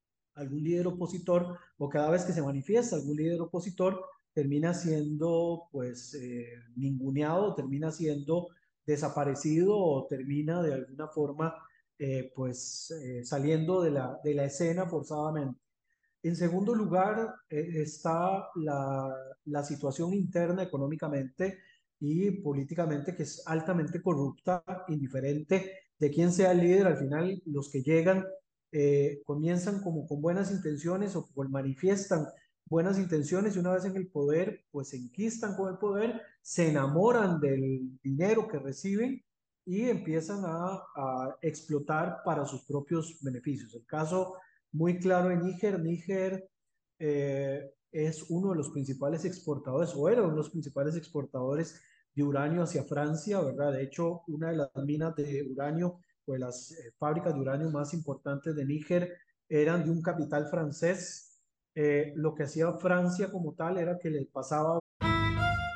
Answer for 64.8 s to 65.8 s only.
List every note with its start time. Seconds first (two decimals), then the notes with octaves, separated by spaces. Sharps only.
65.02 A1 D#2 G#2 E4
65.39 F5